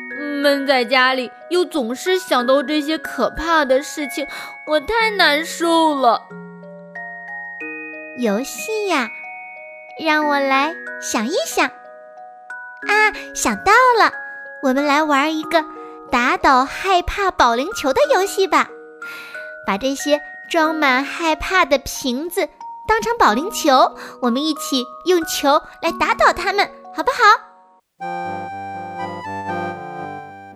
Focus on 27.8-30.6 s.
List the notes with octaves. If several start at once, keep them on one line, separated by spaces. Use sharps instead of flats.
F3 G5
G2
G2
F3
G2 B5
G2 A5
F3 G5
D3
G2
G2